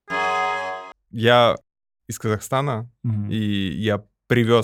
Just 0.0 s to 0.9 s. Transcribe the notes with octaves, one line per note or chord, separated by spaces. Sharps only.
F#2 G#4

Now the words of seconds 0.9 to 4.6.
Я из Казахстана, и я привез...